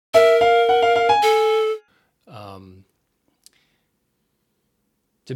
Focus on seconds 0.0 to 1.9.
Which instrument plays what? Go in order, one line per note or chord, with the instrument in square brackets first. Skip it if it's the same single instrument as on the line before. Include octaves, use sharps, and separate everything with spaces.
[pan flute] A#4 [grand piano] E5
[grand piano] F5
F#5
F5
F5
G#5
[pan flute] A4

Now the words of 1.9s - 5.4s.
um, to